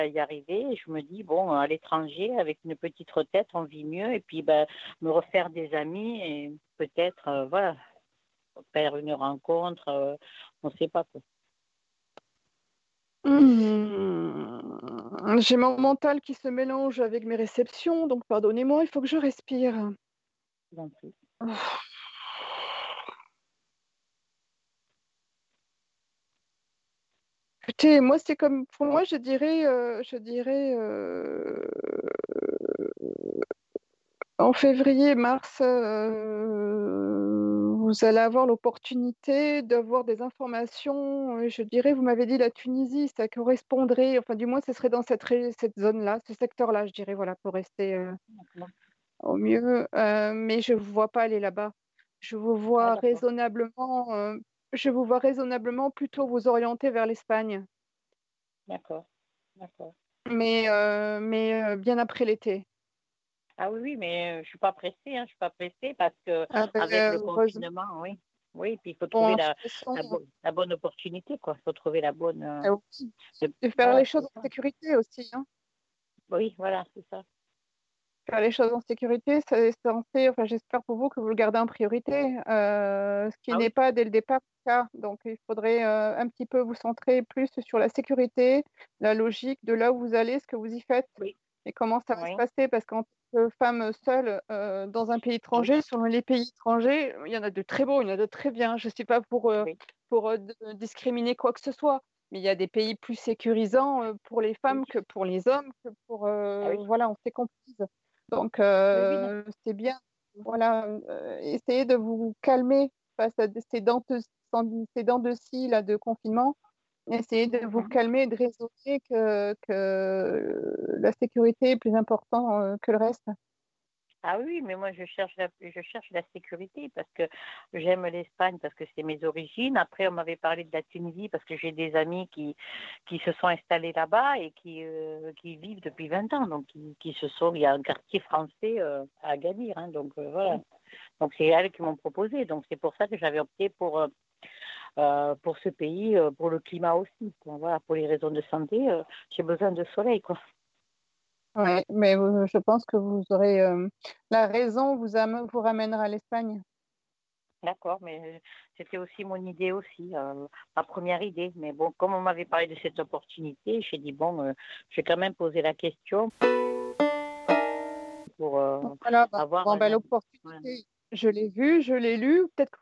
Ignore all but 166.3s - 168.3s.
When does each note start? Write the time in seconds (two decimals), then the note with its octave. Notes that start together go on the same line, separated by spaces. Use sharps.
166.41 B3 F#4 A4 B4
167.00 D4
167.48 D4 D#4 A#4 E5 G#5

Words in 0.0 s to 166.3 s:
à y arriver. Et je me dis, bon, à l'étranger, avec une petite retraite, on vit mieux. Et puis, ben, me refaire des amis et peut-être, euh, voilà, faire une rencontre, euh, on ne sait pas quoi. Mmh. J'ai mon mental qui se mélange avec mes réceptions, donc pardonnez-moi, il faut que je respire. Écoutez, moi, c'est comme pour moi, je dirais, euh, je dirais euh, en février, mars, euh, vous allez avoir l'opportunité d'avoir des informations. Je dirais, vous m'avez dit la Tunisie, ça correspondrait, enfin, du moins, ce serait dans cette, cette zone-là, ce secteur-là, je dirais, voilà, pour rester au mieux. mais je ne vous vois pas aller là-bas. Je vous vois ah, raisonnablement je vous vois raisonnablement plutôt vous orienter vers l'Espagne. D'accord, d'accord. Mais, euh, mais euh, bien après l'été. Ah oui, oui, mais euh, je ne suis pas pressée, hein, je suis pas pressée parce que ah, ben, avec le confinement, oui. Oui, puis il faut trouver la, bonne opportunité, quoi. Il faut trouver la bonne. Ah de, faire les choses en sécurité aussi. Hein. Oui, voilà, c'est ça faire les choses en sécurité, c'est censé, enfin j'espère pour vous que vous le gardez en priorité, euh, ce qui ah n'est pas dès le départ le cas. Donc il faudrait euh, un petit peu vous centrer plus sur la sécurité, la logique de là où vous allez, ce que vous y faites et comment ça va se passer. Parce qu'en que femme seule euh, dans un pays étranger, selon les pays étrangers, il y en a de très beaux, il y en a de très bien. Je ne suis pas pour, pour discriminer quoi que ce soit mais il y a des pays plus sécurisants pour les femmes que pour les hommes, que pour ah voilà, on s'est comprise. Donc, euh, c'est bien, voilà, euh, essayez de vous calmer face à ces dents de, ces dents de scie là, de confinement. Essayez de vous mhm. calmer et de raisonner que, que la sécurité est plus importante euh, que le reste. Ah oui, mais moi je cherche la, je cherche la sécurité parce que j'aime l'Espagne parce que c'est mes origines. Après, on m'avait parlé de la Tunisie parce que j'ai des amis qui, qui se sont installés là-bas et qui, euh, qui vivent depuis 20 ans. Donc, qui, se sont, il y a un quartier français euh, à Gadir. Hein, donc, euh, voilà. Donc, c'est elles qui m'ont proposé. Donc, c'est pour ça que j'avais opté pour, pour ce pays, pour le climat aussi. voilà, pour les raisons de santé, j'ai besoin de soleil, quoi. Oui, mais je pense que vous aurez euh, la raison vous, vous ramènera à l'Espagne. D'accord, mais c'était aussi mon idée aussi, euh, ma première idée. Mais bon, comme on m'avait parlé de cette opportunité, j'ai dit bon, euh, je vais quand même poser la question